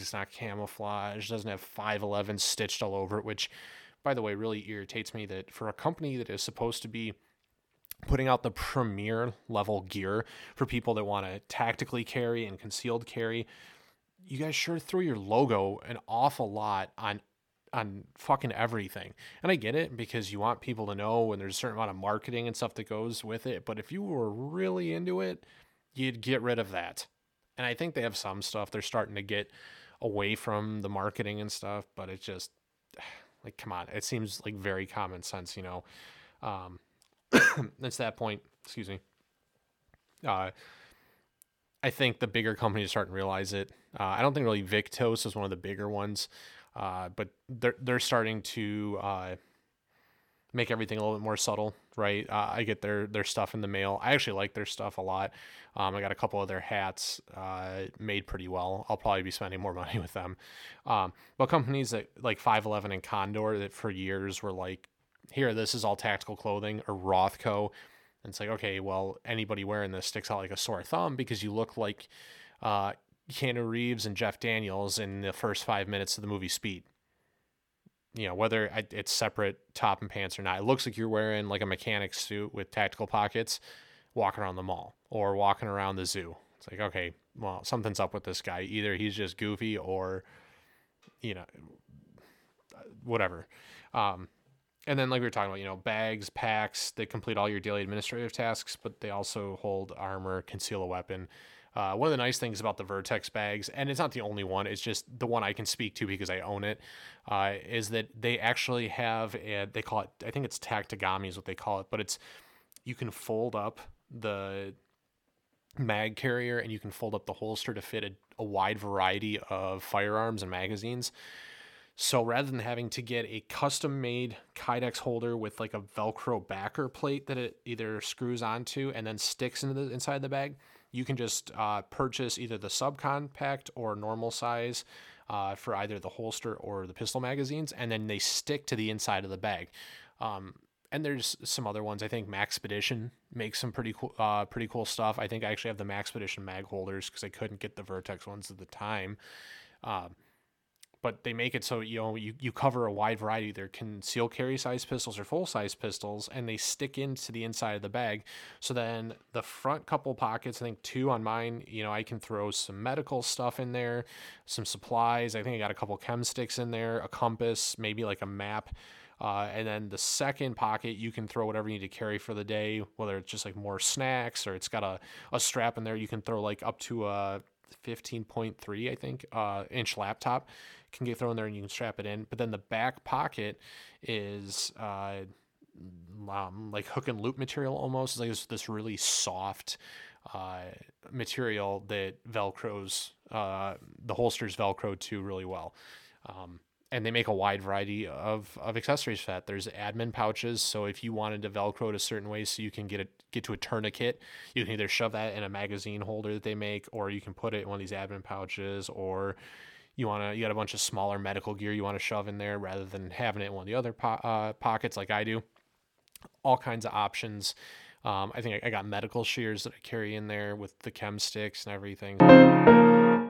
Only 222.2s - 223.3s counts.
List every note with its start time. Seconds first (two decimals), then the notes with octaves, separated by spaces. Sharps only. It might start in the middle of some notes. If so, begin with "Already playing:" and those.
Already playing: C#3 F3 D#4
222.29 C4 C5
222.67 A#3 A#4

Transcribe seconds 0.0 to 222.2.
It's not camouflage. Doesn't have 511 stitched all over it, which by the way really irritates me that for a company that is supposed to be putting out the premier level gear for people that want to tactically carry and concealed carry you guys sure threw your logo an awful lot on on fucking everything. And I get it because you want people to know and there's a certain amount of marketing and stuff that goes with it. But if you were really into it, you'd get rid of that. And I think they have some stuff they're starting to get away from the marketing and stuff, but it's just like, come on, it seems like very common sense, you know. Um, it's that point, excuse me. Uh, I think the bigger companies are starting to realize it. Uh, I don't think really Viktos is one of the bigger ones, uh, but they're they're starting to uh, make everything a little bit more subtle, right? Uh, I get their their stuff in the mail. I actually like their stuff a lot. Um, I got a couple of their hats uh, made pretty well. I'll probably be spending more money with them. Um, but companies that like 511 and Condor that for years were like, here, this is all tactical clothing, or Rothco and it's like, okay, well, anybody wearing this sticks out like a sore thumb because you look like uh, Keanu Reeves and Jeff Daniels in the first five minutes of the movie Speed. You know, whether it's separate top and pants or not, it looks like you're wearing like a mechanic suit with tactical pockets walking around the mall or walking around the zoo. It's like, okay, well, something's up with this guy. Either he's just goofy or, you know, whatever. Um, and then like we were talking about, you know, bags, packs, they complete all your daily administrative tasks, but they also hold armor, conceal a weapon. Uh, one of the nice things about the Vertx bags, and it's not the only one, it's just the one I can speak to because I own it, uh, is that they actually have, a, they call it, I think it's Tactigami is what they call it, but it's, you can fold up the mag carrier and you can fold up the holster to fit a, a wide variety of firearms and magazines. So rather than having to get a custom made Kydex holder with like a Velcro backer plate that it either screws onto and then sticks into the inside the bag, you can just uh, purchase either the subcompact or normal size uh, for either the holster or the pistol magazines, and then they stick to the inside of the bag. Um, and there's some other ones. I think Maxpedition makes some pretty cool, uh, pretty cool stuff. I think I actually have the Maxpedition mag holders because I couldn't get the Vertx ones at the time. Um, but they make it so you know you, you cover a wide variety. Either conceal carry size pistols or full size pistols and they stick into the inside of the bag. So then the front couple pockets i think two on mine you know i can throw some medical stuff in there some supplies. I think i got a couple chem sticks in there a compass maybe like a map. Uh, and then the second pocket, you can throw whatever you need to carry for the day, whether it's just like more snacks or it's got a, a strap in there. You can throw like up to a 15.3 i think uh, inch laptop. Can get thrown there and you can strap it in. But then the back pocket is uh, um, like hook and loop material almost. It's like this, this really soft uh, material that velcros uh, the holsters velcro to really well. Um, and they make a wide variety of, of accessories for that. There's admin pouches, so if you wanted to Velcro it a certain way, so you can get it get to a tourniquet, you can either shove that in a magazine holder that they make, or you can put it in one of these admin pouches, or you want to you got a bunch of smaller medical gear you want to shove in there rather than having it in one of the other po- uh, pockets like I do. All kinds of options. Um, I think I, I, got medical shears that I carry in there with the chem sticks and everything.